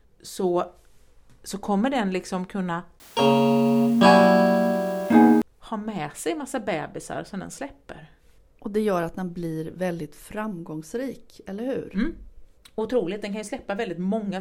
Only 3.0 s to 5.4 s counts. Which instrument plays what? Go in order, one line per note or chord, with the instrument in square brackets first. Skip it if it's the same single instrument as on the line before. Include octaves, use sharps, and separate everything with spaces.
[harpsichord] C#3 A#4 [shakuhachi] A#3
[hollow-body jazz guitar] F#3 G#5 [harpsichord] G3 E4 F#4
[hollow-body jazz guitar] A#3 D#4 G#4 [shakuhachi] B3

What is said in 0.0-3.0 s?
så, så kommer den liksom kunna